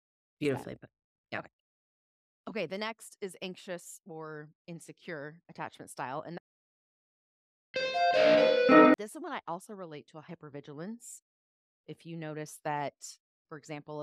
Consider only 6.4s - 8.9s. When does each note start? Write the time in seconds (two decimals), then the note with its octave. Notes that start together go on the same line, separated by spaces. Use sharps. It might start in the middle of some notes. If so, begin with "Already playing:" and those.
7.76 C5
7.94 F5
8.14 D4 A#4 C5 D#5
8.38 B4 C5
8.69 C4 D#4 A4